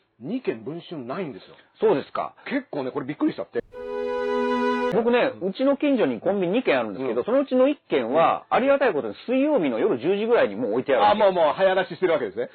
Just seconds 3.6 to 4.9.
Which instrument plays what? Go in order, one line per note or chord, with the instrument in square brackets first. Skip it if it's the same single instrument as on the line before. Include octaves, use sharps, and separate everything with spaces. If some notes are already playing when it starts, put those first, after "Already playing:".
[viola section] B3 G#4 B4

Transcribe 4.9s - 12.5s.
僕ね、うちの近所にコンビニ2軒あるんですけど、うんそのうちの1軒は、ありがたいことに水曜日の夜10時ぐらいにもう置いてあるあ、もうもう早出ししてるわけですね。